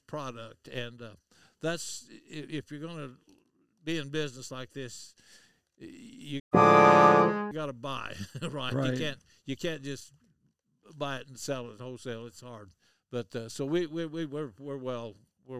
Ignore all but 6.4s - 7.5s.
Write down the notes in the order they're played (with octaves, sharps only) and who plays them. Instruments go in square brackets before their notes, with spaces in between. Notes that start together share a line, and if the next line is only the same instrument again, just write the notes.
[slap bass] A2 F3 [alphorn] D3 [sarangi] G#3 [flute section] D6 D#6